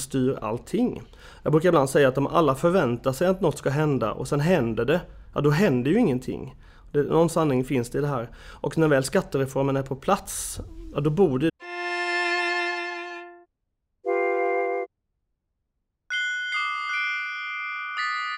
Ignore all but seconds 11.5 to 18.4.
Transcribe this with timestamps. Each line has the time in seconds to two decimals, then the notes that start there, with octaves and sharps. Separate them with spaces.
11.66 F4 A5
14.04 F4 G4 B4 F5
16.10 F#6 C7 G7
16.52 D6 D#6 C7
16.89 F#6 D7
17.97 D#6 A6 B6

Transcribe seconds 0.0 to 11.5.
styr allting. Jag brukar ibland säga att om alla förväntar sig att något ska hända och sen händer det, ja då händer ju ingenting. Det, någon sanning finns det i det här. Och när väl skattereformen är på plats, ja då borde